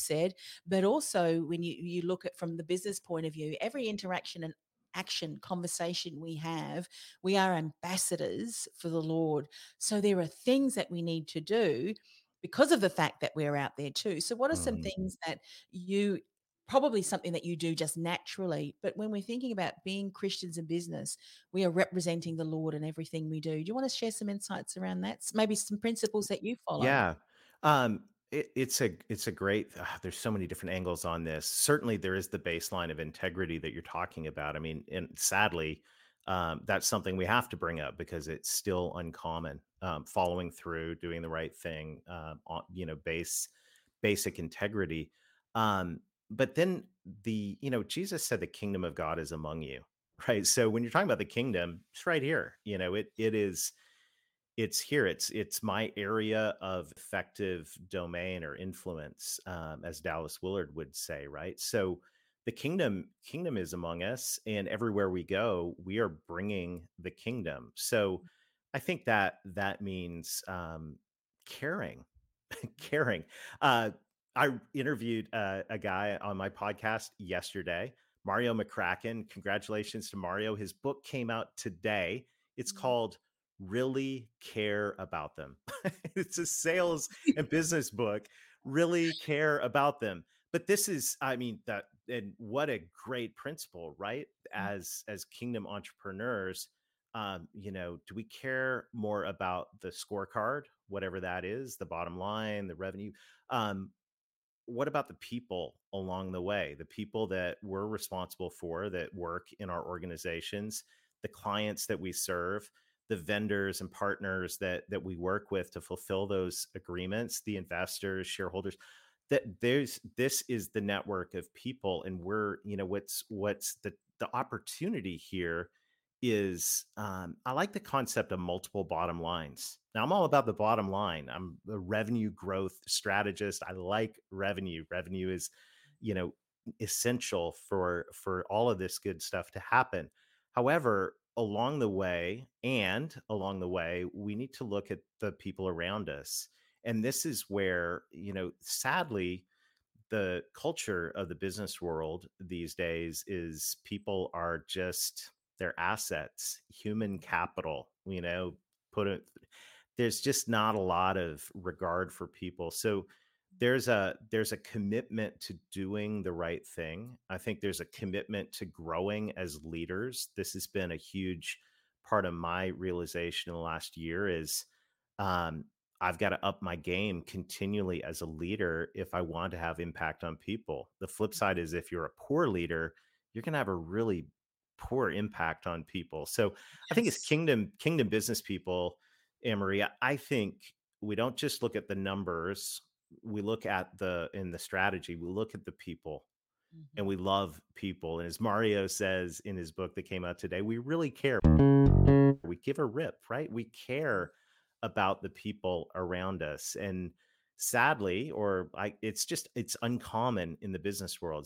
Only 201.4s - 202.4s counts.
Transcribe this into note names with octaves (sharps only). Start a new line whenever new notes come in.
D#2
C#3
F#1
C#3